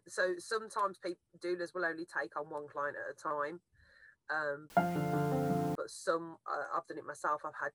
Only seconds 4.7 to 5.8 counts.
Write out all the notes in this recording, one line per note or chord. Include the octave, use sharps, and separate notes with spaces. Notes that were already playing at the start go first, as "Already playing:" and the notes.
F3 F5
D3
D3
C4
F3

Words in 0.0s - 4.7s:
so sometimes people, doulas will only take on one client at a time. Um,